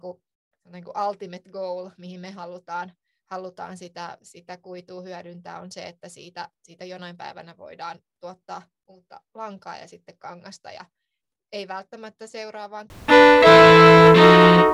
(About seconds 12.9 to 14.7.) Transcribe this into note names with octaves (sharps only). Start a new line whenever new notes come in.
D4 B4
E3 E4 A4 C5 E5
F3 D#4 F#4